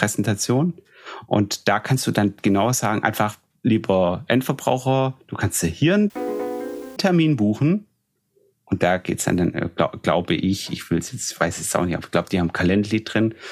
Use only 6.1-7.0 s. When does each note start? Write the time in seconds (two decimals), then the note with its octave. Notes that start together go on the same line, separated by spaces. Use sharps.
6.15 B3 D4 F4 G#4 B4
6.28 G#3
6.39 B3
6.60 C4
6.81 C4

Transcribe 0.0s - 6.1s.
Präsentation. Und da kannst du dann genau sagen, einfach lieber Endverbraucher, du kannst dir hier einen